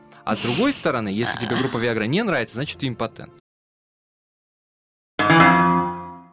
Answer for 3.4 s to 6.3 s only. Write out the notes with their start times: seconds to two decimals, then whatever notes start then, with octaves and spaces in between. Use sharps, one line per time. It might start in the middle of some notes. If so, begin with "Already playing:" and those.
5.19 G#2
5.30 E3
5.40 F2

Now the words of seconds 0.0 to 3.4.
а с другой стороны, если тебе группа Viagra не нравится, значит ты импотент.